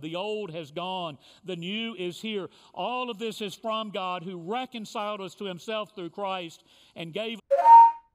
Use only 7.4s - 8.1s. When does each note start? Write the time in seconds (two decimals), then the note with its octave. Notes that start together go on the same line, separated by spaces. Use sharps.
7.51 C#5
7.57 F5
7.63 A#5